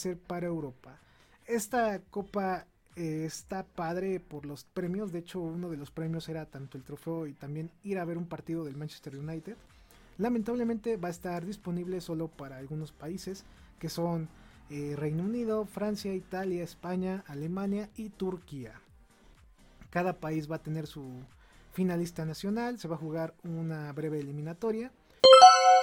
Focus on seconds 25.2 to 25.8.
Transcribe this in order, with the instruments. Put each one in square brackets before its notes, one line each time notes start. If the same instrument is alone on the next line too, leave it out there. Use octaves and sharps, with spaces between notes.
[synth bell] C5
E6
F#5